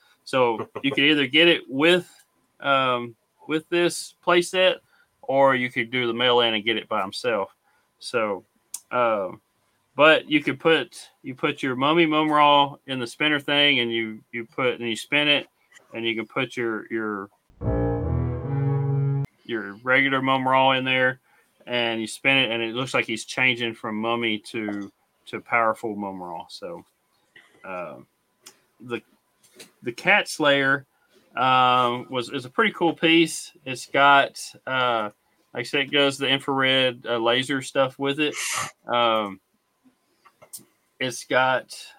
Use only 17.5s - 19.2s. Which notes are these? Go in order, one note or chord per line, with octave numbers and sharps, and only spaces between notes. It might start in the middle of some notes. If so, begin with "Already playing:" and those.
A#1
E2 B2
A#2 C#3
C#3